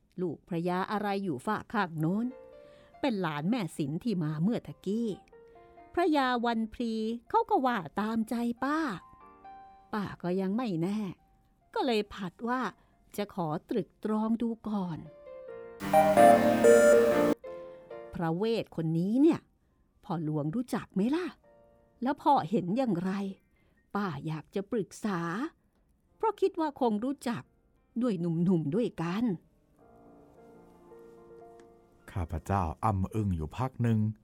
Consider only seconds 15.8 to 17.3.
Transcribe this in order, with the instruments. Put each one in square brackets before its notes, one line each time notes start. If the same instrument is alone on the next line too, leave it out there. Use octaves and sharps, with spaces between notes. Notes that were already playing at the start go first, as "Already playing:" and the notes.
Already playing: [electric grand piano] G2 D#3 G3 D4
[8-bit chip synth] D#5 G5
[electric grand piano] A#2 A3 C4 D#4 [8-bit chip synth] D5 F5
[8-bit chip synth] A#4 D5
[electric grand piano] A#2 F3 A3 D4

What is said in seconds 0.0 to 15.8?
ลูกพระยาอะไรอยู่ฝากข้างโน้นเป็นหลานแม่สินที่มาเมื่อตะกี้พระยาวันพรีเขาก็ว่าตามใจป้าป้าก็ยังไม่แน่ก็เลยผัดว่าจะขอตรึกตรองดูก่อน